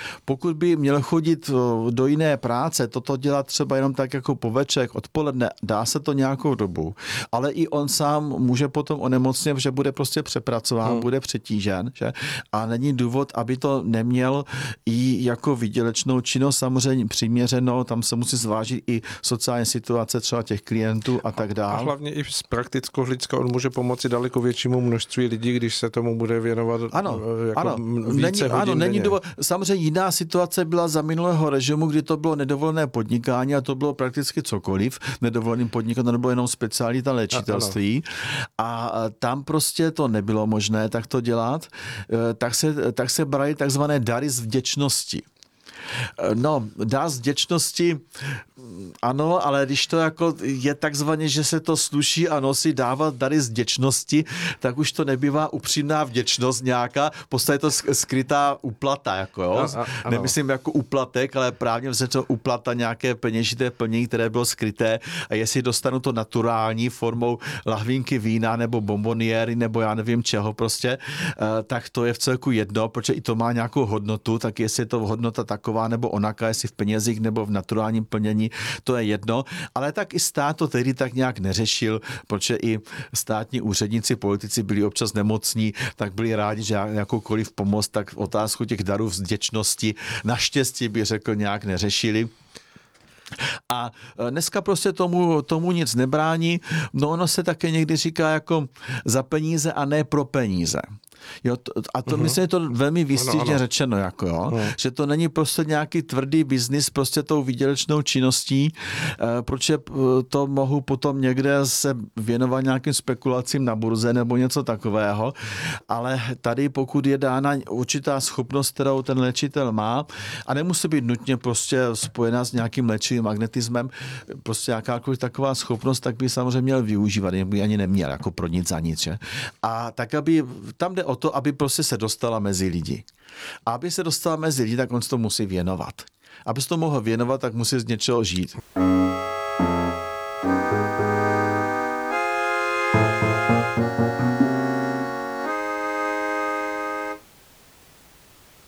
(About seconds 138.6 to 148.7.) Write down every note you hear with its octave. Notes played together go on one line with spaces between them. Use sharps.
F#2 G#4 C#5 E5
F2
F#2 B3 D#4 G4
G#2
G#2
F4 G#4 C5 F5 G#5
A2
A2
A#2
A#2 A#3 C#4 F#4
A#2
B2
C3
D#4 G#4 C5